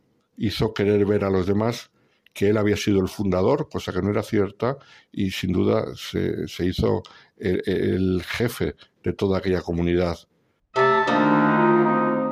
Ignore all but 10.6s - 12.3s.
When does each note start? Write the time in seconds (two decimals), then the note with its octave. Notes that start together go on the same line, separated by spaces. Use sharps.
10.76 C3 A3 E5 A5
11.07 D2 D3 D#3 F3 A#3 D4 D#4
11.56 F4
11.85 C4 D#4